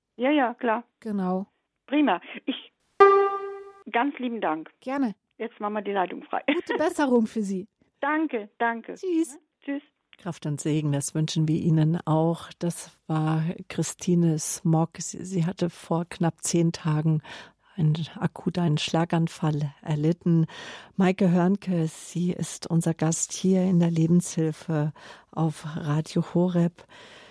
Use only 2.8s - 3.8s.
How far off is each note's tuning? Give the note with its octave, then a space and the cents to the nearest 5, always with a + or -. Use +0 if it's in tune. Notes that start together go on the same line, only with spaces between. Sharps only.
G4 +20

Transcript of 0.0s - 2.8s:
Ja, ja, klar. Genau. Prima. Ich